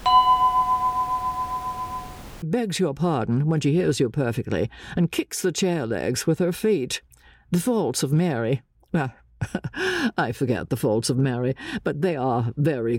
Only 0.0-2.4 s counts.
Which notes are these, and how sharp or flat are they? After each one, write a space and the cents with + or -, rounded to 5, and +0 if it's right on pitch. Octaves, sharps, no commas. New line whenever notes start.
F#5 +0 B5 +40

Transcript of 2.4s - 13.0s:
begs your pardon when she hears you perfectly, and kicks the chair legs with her feet. The faults of Mary, well, I forget the faults of Mary, but they are very